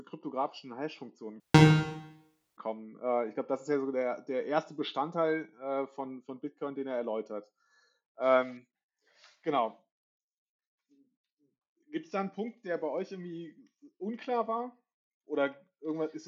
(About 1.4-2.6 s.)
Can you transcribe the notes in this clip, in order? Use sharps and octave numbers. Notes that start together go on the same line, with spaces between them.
D#3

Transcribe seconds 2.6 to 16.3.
kommen. Äh, ich glaube, das ist ja so der, der erste Bestandteil äh, von, von Bitcoin, den er erläutert. Ähm, genau. Gibt es da einen Punkt, der bei euch irgendwie unklar war? Oder irgendwas ist